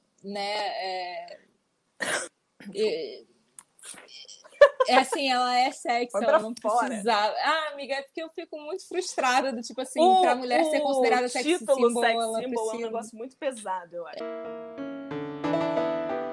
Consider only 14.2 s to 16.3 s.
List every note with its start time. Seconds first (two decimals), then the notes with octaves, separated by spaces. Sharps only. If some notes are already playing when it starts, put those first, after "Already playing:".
Already playing: A#3 E4
14.45 A#3
14.78 C#4
15.11 D3
15.44 E3 D4
15.53 E4
15.61 D4
15.77 B3 E4
16.09 B3 G4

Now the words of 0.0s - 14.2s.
né, é... é- É assim, ela é sexy, ela não fora. precisava. Ah, amiga, é porque eu fico muito frustrada do tipo assim, O- pra mulher ser considerada sex título symbol, sex ela symbol é um precisa... negócio muito pesado, eu acho.